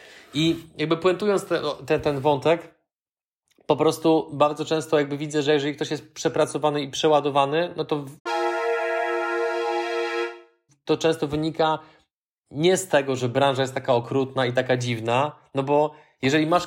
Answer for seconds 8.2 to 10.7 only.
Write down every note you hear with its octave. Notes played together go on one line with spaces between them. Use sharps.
F4 A#4 E5 G#5